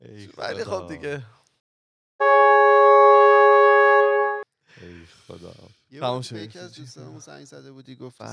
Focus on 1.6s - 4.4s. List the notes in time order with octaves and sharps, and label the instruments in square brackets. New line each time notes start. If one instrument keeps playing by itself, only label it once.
[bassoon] G#4 [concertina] C#5